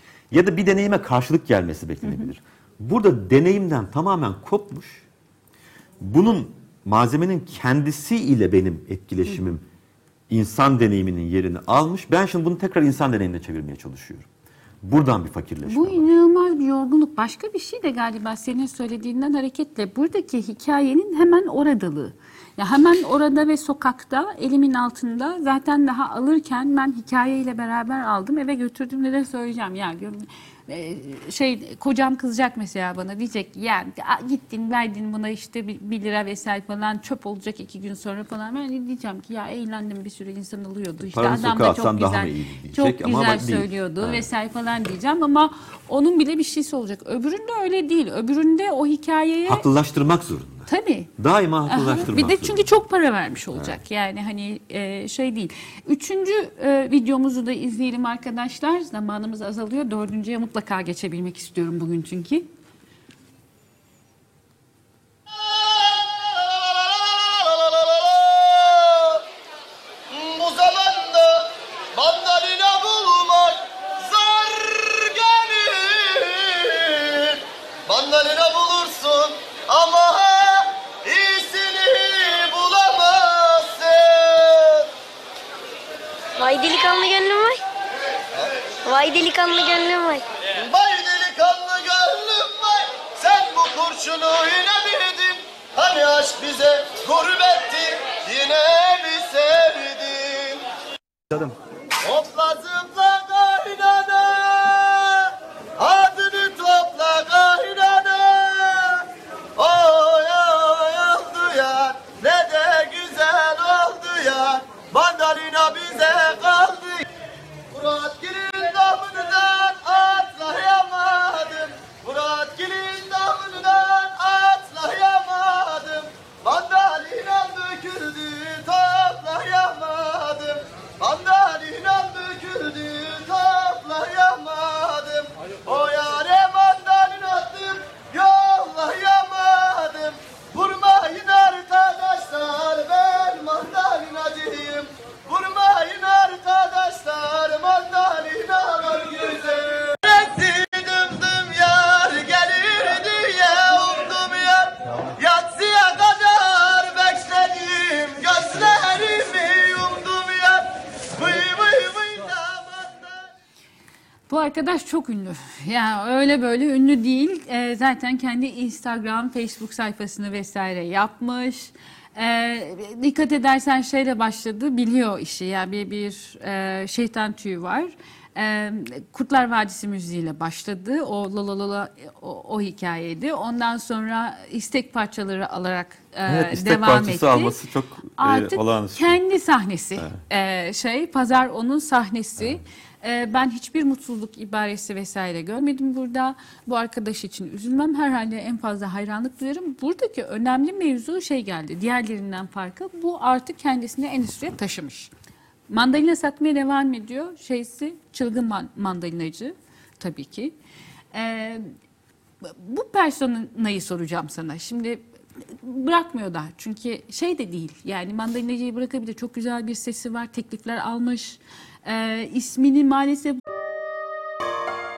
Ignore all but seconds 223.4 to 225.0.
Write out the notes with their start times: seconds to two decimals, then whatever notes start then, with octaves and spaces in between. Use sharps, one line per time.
223.47 G4 D5 D#5
224.40 F4 A#4 D5 C6 C#6 D#6 G#6
224.67 F5